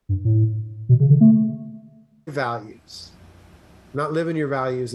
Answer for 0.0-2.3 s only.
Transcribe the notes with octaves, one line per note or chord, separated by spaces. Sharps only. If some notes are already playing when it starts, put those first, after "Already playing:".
G2
A2
B2
C#3
D3
A3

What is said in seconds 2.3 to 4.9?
values. Not living your values